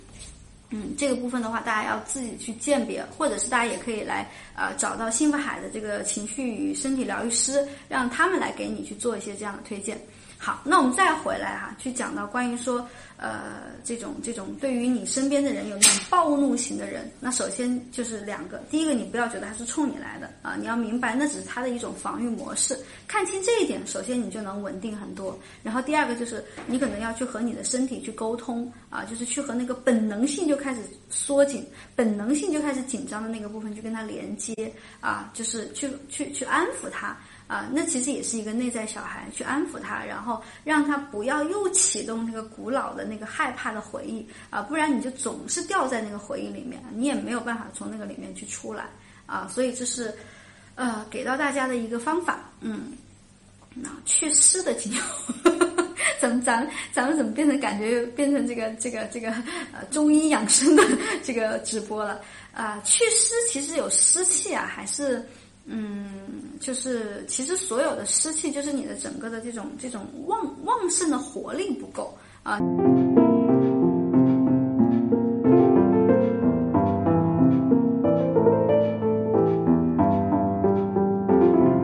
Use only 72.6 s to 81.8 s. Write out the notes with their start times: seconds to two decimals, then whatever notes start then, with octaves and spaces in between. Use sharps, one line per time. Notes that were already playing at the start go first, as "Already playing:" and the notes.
Already playing: C3 F3
72.79 G4
72.85 C3 F4
73.16 A#3 E4
73.48 C3 G4
73.82 F3
74.13 C3
74.47 C3
74.79 A#2
75.12 A#3
75.44 C3 A4
75.52 F4
75.60 G4
75.76 G3 F4
75.92 A4
76.09 A#3 C5
76.42 E2
76.74 G2
77.06 E3
77.38 C3
77.71 A#3
78.04 E3 D5
78.20 C5
78.36 A2 A#4
78.46 A#4
78.52 C5
78.69 A3 D5
79.02 A3 A4
79.26 A4
79.34 E3 G4
79.66 E2
79.98 G2
80.32 G2
80.64 G3
80.96 G3
81.29 F2 G4
81.41 F4
81.54 E4
81.61 C3 F4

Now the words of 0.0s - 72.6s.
嗯，这个部分的话，大家要自己去鉴别，或者是大家也可以来呃找到幸福海的这个情绪与身体疗愈师，让他们来给你去做一些这样的推荐。好，那我们再回来哈，去讲到关于说，呃，这种这种对于你身边的人有那种暴怒型的人，那首先就是两个，第一个你不要觉得他是冲你来的啊，你要明白那只是他的一种防御模式，看清这一点，首先你就能稳定很多。然后第二个就是你可能要去和你的身体去沟通啊，就是去和那个本能性就开始缩紧，本能性就开始紧张的那个部分去跟他连接啊，就是去去去安抚他。啊，那其实也是一个内在小孩，去安抚他，然后让他不要又启动那个古老的那个害怕的回忆啊，不然你就总是掉在那个回忆里面，你也没有办法从那个里面去出来啊。所以这是，呃，给到大家的一个方法。嗯，那祛湿的精油，咱咱咱们怎么变成感觉变成这个这个这个呃中医养生的这个直播了啊？祛湿其实有湿气啊，还是？嗯，就是其实所有的湿气，就是你的整个的这种这种旺旺盛的活力不够啊。